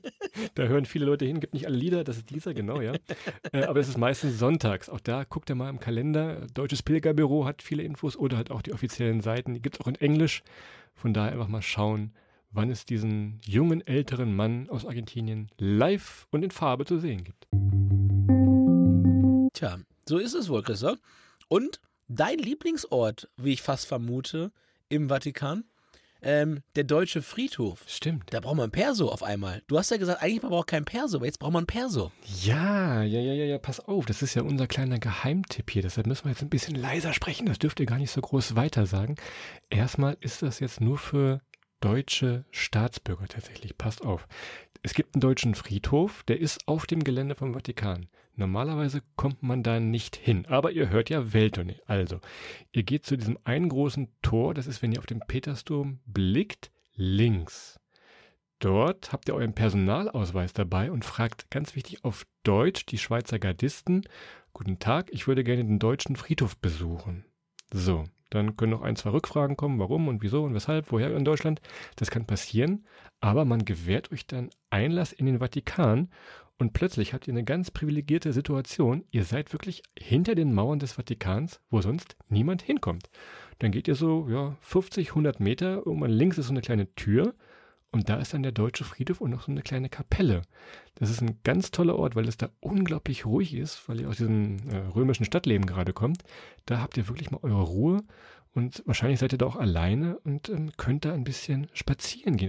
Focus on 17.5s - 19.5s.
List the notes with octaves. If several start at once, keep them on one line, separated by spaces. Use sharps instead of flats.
G2
G2
G2
G2
C4
C4
F3
G2
C4
C4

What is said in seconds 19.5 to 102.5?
Tja, so ist es wohl, Christoph. Und dein Lieblingsort, wie ich fast vermute, im Vatikan. Ähm, der deutsche Friedhof. Stimmt. Da braucht man Perso auf einmal. Du hast ja gesagt, eigentlich braucht man kein Perso, aber jetzt braucht man Perso. Ja, ja, ja, ja, ja, pass auf. Das ist ja unser kleiner Geheimtipp hier. Deshalb müssen wir jetzt ein bisschen leiser sprechen. Das dürft ihr gar nicht so groß weiter sagen. Erstmal ist das jetzt nur für deutsche Staatsbürger tatsächlich. Passt auf. Es gibt einen deutschen Friedhof, der ist auf dem Gelände vom Vatikan. Normalerweise kommt man da nicht hin, aber ihr hört ja Welttournee. Also, ihr geht zu diesem einen großen Tor, das ist, wenn ihr auf den Petersdom blickt, links. Dort habt ihr euren Personalausweis dabei und fragt ganz wichtig auf Deutsch die Schweizer Gardisten, guten Tag, ich würde gerne den deutschen Friedhof besuchen. So, dann können noch ein, zwei Rückfragen kommen, warum und wieso und weshalb, woher in Deutschland. Das kann passieren, aber man gewährt euch dann Einlass in den Vatikan und plötzlich habt ihr eine ganz privilegierte Situation. Ihr seid wirklich hinter den Mauern des Vatikans, wo sonst niemand hinkommt. Dann geht ihr so, ja, 50, 100 Meter, irgendwann links ist so eine kleine Tür und da ist dann der deutsche Friedhof und noch so eine kleine Kapelle. Das ist ein ganz toller Ort, weil es da unglaublich ruhig ist, weil ihr aus diesem äh, römischen Stadtleben gerade kommt. Da habt ihr wirklich mal eure Ruhe und wahrscheinlich seid ihr da auch alleine und ähm, könnt da ein bisschen spazieren gehen